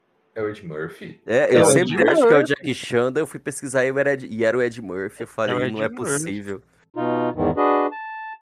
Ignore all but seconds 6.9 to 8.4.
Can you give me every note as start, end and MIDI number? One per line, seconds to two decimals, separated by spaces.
6.96 7.30 47
6.96 7.30 63
6.96 7.30 65
7.35 7.51 40
7.35 7.51 44
7.35 7.51 51
7.35 7.51 52
7.57 7.87 62
7.57 7.87 66
7.57 7.87 68
7.57 7.87 71
7.57 7.87 75
7.92 8.33 81